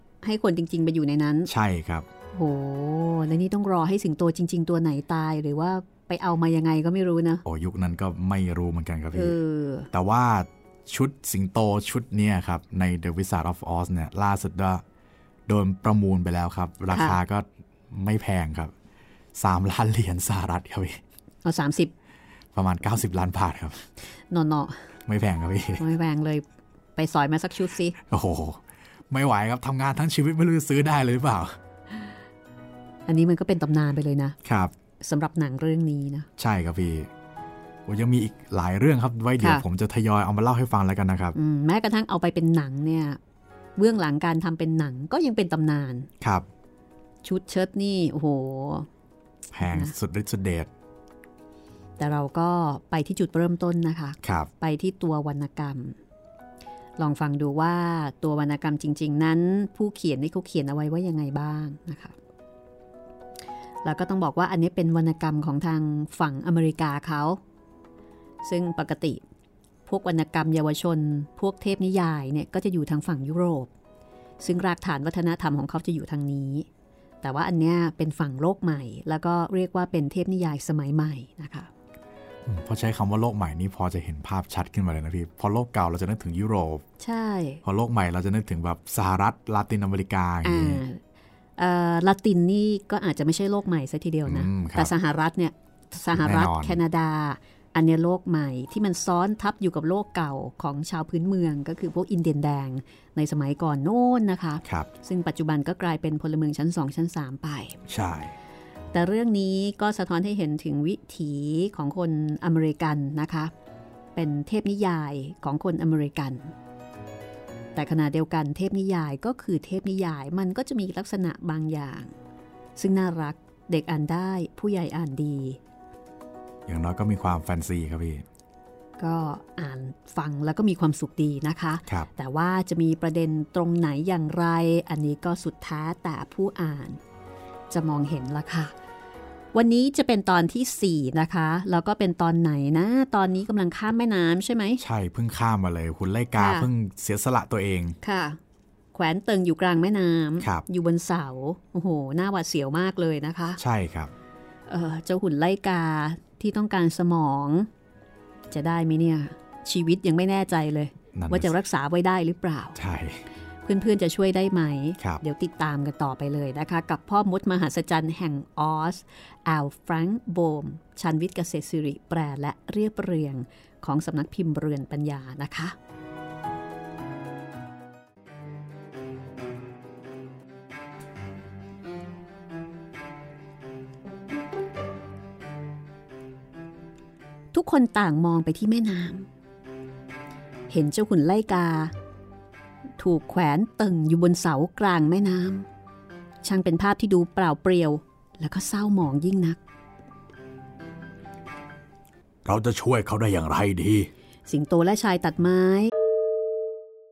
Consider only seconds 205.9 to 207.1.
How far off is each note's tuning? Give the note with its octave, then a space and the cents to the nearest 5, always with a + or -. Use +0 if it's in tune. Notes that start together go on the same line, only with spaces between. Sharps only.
A4 +10 D#5 +0